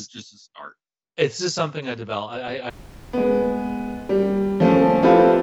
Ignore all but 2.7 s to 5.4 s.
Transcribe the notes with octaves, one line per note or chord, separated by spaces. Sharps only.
G#3 B3
G3
F3 A3 C#4
C4 E4 F4 G4 A4 B4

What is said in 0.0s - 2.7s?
is just a start. It's just something I developed. I,